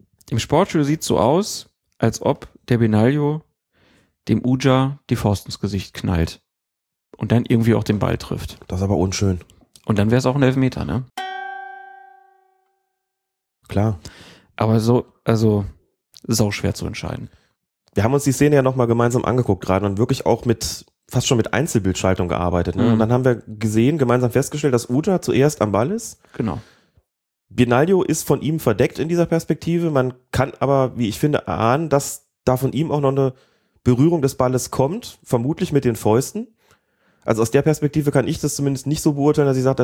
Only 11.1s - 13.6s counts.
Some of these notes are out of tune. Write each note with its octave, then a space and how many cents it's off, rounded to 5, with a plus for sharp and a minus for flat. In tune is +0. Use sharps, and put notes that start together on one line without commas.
F#4 +35 G5 +0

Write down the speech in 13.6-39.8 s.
Klar. Aber so, also, sau schwer zu entscheiden. Wir haben uns die Szene ja nochmal gemeinsam angeguckt gerade und wirklich auch mit, fast schon mit Einzelbildschaltung gearbeitet. Ne? Mhm. Und dann haben wir gesehen, gemeinsam festgestellt, dass Uja zuerst am Ball ist. Genau. Binaldo ist von ihm verdeckt in dieser Perspektive. Man kann aber, wie ich finde, erahnen, dass da von ihm auch noch eine Berührung des Balles kommt, vermutlich mit den Fäusten. Also aus der Perspektive kann ich das zumindest nicht so beurteilen, dass ich sage, da